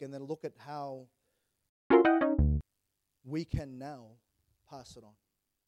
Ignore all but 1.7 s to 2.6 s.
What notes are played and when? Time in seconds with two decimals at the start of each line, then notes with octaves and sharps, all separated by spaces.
1.90 C#4 F4 F#4 A4 A#4 C6
2.05 E4 D#5 F#5 G5
2.21 C#4 D#4
2.39 D2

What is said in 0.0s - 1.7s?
and then look at how